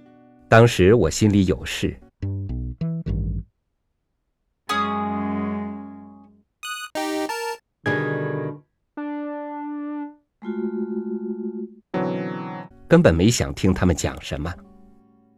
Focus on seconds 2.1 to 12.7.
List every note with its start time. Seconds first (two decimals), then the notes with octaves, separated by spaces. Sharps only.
2.22 G2
2.49 B1
2.81 E3
3.06 A1 G2 D#3
4.69 F#2 G#3 C#4 G#4 D#6
6.63 D#6 F#6
6.95 D#4 G4
7.29 A#4 A5
7.86 B2 D3 D#3 G3 D4 G#4 G#6
8.97 D4
10.42 G#3 A3 F4 F#4
11.94 B2 D3 E3 F#3 C4 C#4